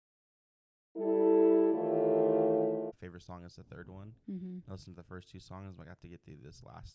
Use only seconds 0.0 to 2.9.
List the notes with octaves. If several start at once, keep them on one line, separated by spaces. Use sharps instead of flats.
G3 E4 A4
D#3 E3 A3 F4 G4 C#5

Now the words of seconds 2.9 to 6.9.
favorite song as the third one. Mhm. I listen to the first two songs. I'm like, I have to get through this last